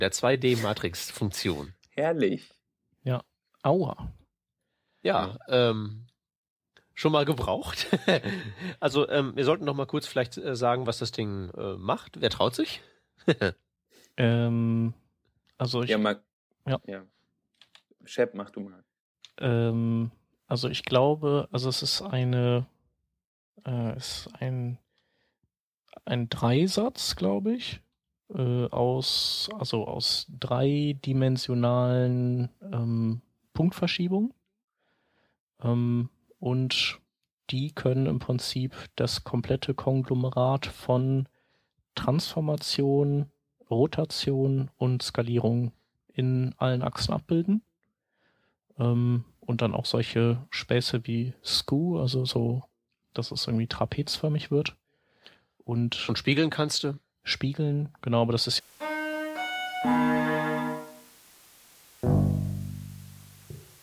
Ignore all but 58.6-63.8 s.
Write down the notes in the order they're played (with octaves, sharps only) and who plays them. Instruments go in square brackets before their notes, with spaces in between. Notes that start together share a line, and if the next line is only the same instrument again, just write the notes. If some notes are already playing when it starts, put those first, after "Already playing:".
[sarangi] D#4
F#5
[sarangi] D#3 [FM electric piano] B3 G#5 B5
[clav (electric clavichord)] G1 B2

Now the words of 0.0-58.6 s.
der 2D-Matrix-Funktion. Herrlich. Aua. Ja, ähm, schon mal gebraucht. also ähm, wir sollten noch mal kurz vielleicht äh, sagen, was das Ding äh, macht. Wer traut sich? Ähm, also ich, Ja, mal. Ja. ja. Shep, mach du mal. ähm, also ich glaube, also es ist eine, äh, ist ein, ein Dreisatz, glaube ich, äh, aus, also aus dreidimensionalen ähm, Punktverschiebungen. Ähm, und die können im Prinzip das komplette Konglomerat von Transformation, Rotation und Skalierung in allen Achsen abbilden. Ähm, und dann auch solche Späße wie Skew, also so, dass es irgendwie trapezförmig wird. Und, Und spiegeln kannst du? spiegeln, genau, aber das ist